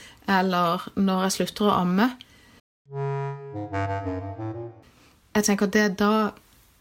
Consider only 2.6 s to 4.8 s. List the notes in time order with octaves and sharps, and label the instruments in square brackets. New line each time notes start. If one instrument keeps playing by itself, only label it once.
[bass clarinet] C#3
G#2
G2
G2
F#2
G2
A2
A#2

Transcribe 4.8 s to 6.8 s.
Jeg tenker at det da